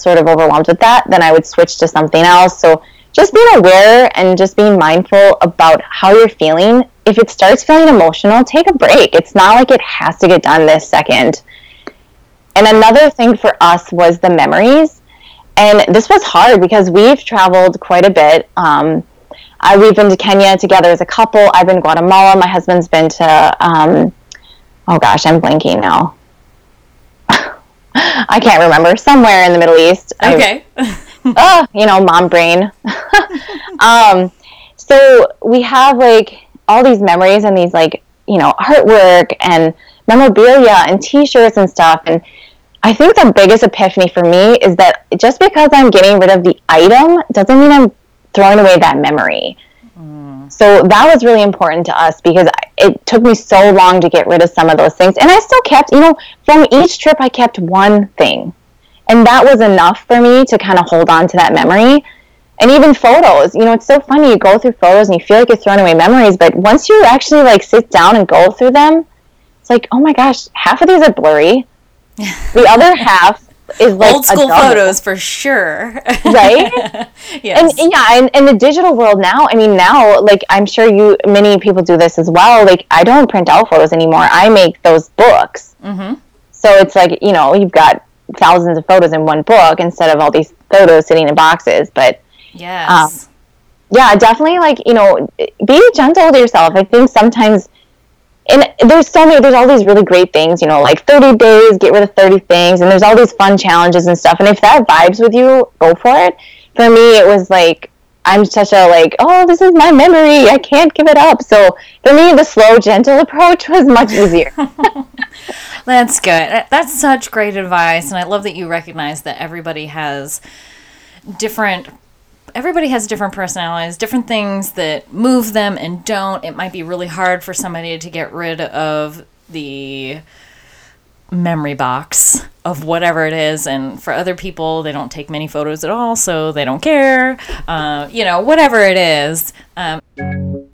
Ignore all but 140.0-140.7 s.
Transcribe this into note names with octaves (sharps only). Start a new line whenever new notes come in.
F#2 C#3 F#3 C#5 F#5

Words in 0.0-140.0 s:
sort of overwhelmed with that, then I would switch to something else. So just being aware and just being mindful about how you're feeling. If it starts feeling emotional, take a break. It's not like it has to get done this second. And another thing for us was the memories. And this was hard because we've traveled quite a bit. Um, I, we've been to Kenya together as a couple. I've been to Guatemala. My husband's been to, um, oh gosh, I'm blanking now. I can't remember. Somewhere in the Middle East. Okay. oh, you know, mom brain. um, so we have like all these memories and these like, you know, artwork and memorabilia and t-shirts and stuff. And I think the biggest epiphany for me is that just because I'm getting rid of the item doesn't mean I'm throwing away that memory. Mm. So that was really important to us because it took me so long to get rid of some of those things. And I still kept, you know, from each trip, I kept one thing. And that was enough for me to kind of hold on to that memory. And even photos, you know, it's so funny. You go through photos and you feel like you're throwing away memories, but once you actually like sit down and go through them, it's like, oh my gosh, half of these are blurry. the other half is like old school photos for sure. Right? Yes. And yeah and in the digital world now i mean now like i'm sure you many people do this as well. Like i don't print out photos anymore. I make those books. Mm-hmm. so it's like you know you've got thousands of photos in one book instead of all these photos sitting in boxes. But yes. um, yeah definitely like you know be gentle with yourself. I think sometimes and there's so many there's all these really great things you know like 30 days get rid of 30 things and there's all these fun challenges and stuff. And if that vibes with you go for it. For me it was like i'm such a like oh this is my memory. I can't give it up. So for me the slow gentle approach was much easier. That's good. That's such great advice. And i love that you recognize that everybody has different everybody has different personalities, different things that move them and don't. It might be really hard for somebody to get rid of the memory box of whatever it is and for other people they don't take many photos at all so they don't care. Uh, you know whatever it is um,